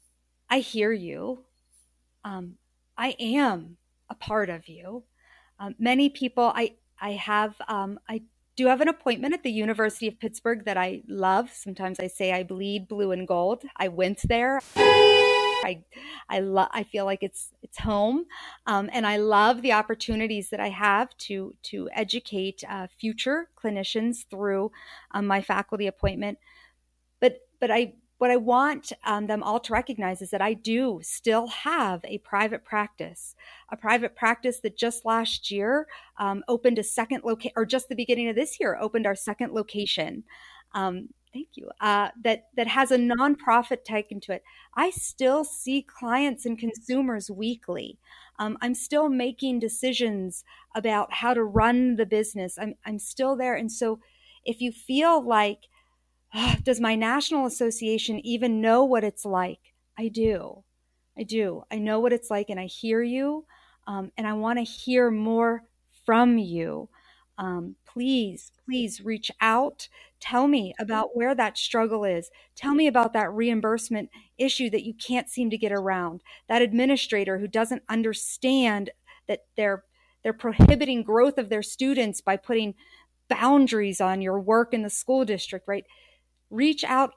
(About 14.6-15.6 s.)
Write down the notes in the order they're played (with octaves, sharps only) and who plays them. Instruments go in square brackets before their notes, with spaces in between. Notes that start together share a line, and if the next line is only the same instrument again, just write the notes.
[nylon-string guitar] G4 G#4 G#5 [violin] B4